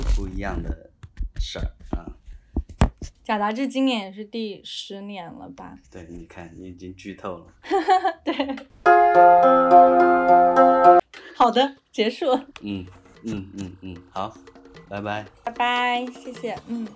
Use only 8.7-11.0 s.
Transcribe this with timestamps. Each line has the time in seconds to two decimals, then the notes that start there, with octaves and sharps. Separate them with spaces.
8.86 F4 G#4
9.15 F3
9.43 C4
9.71 F3
10.00 F4
10.28 F3
10.56 C4
10.84 F3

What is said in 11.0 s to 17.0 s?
好的，结束。嗯嗯嗯嗯，好，拜拜。拜拜，谢谢，嗯。